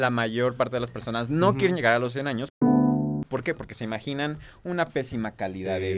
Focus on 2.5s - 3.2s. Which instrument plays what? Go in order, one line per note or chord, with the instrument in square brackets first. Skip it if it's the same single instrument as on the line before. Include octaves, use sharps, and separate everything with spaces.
[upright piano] D2 D3 B3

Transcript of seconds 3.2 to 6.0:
¿Por qué? Porque se imaginan una pésima calidad de Sí.